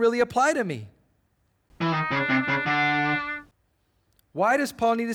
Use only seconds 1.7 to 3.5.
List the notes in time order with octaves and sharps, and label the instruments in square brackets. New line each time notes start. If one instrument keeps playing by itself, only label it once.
[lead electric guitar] E3
[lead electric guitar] D#3 [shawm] D#4
[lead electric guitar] C#3
[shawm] D4
[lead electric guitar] C3
[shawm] D4
[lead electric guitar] C#3
[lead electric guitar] D3 [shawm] D4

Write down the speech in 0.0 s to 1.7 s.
really apply to me.